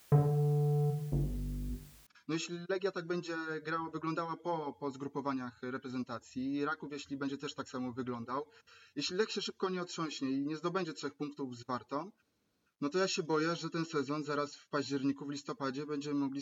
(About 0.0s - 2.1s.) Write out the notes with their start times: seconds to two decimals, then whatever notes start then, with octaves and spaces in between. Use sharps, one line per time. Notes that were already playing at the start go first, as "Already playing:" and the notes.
0.12 D3
1.12 G1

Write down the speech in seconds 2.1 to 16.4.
No jeśli Legia tak będzie grała, wyglądała po, po zgrupowaniach reprezentacji, Raków jeśli będzie też tak samo wyglądał, jeśli Lech się szybko nie otrząśnie i nie zdobędzie trzech punktów z Wartą, no to ja się boję, że ten sezon zaraz w październiku, w listopadzie będziemy mogli